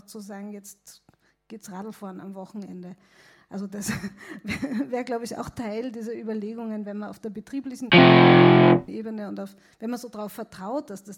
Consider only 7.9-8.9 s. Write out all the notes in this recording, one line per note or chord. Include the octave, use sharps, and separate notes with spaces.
C3 F3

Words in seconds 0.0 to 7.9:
zu sagen, jetzt geht's Radlfahren am Wochenende. Also das wäre, glaube ich, auch Teil dieser Überlegungen, wenn man auf der betrieblichen